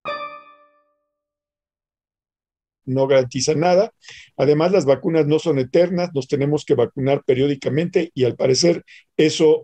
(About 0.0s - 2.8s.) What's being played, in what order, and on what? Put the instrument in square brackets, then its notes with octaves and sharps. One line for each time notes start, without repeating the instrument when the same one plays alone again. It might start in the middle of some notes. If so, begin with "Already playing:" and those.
[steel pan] D5 D6 D#6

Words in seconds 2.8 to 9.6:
no garantiza nada. Además, las vacunas no son eternas, nos tenemos que vacunar periódicamente y al parecer eso